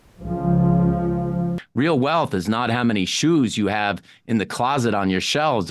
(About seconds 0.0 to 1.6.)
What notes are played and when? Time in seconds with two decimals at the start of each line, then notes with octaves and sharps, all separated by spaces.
0.21 C#2 C#3 F3